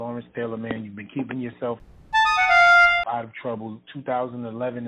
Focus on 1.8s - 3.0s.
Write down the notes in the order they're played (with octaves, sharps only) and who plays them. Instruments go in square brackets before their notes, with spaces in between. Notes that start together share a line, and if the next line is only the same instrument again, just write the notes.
[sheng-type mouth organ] A5
D#6
F#5
F5